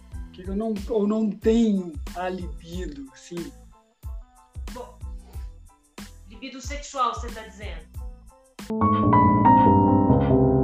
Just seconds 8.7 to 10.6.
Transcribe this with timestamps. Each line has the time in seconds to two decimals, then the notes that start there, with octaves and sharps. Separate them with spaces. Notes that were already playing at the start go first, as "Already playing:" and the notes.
Already playing: A3
8.81 G#2 C#6
9.03 A#1
9.13 B5
9.23 G#2
9.45 C4 A#5
9.66 G2
9.88 C4
10.09 C#2
10.30 C3